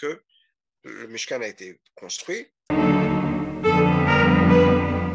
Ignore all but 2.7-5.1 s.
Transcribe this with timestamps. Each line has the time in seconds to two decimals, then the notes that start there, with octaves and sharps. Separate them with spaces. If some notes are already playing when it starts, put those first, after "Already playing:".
Already playing: D#2 D3 F#3 A#3 D#4
2.79 A4
3.64 F2 D3 G3 B3 A4
4.07 A#4
4.49 B4